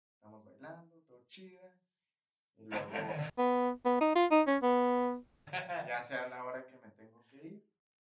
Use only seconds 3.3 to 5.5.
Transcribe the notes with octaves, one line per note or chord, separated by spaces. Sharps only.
B3
B3
D#4
F4
D#4
C#4
B3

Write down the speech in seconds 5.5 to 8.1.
ya sea la hora que me tengo que ir,